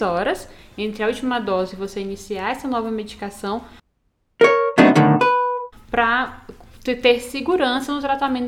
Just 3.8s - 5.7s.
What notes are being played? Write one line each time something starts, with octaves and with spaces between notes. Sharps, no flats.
A#4 C#5
C3 F#3 A3 B3 D4 D#4
B1 A2 D3 D#3
B4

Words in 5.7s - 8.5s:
para ter segurança no tratamento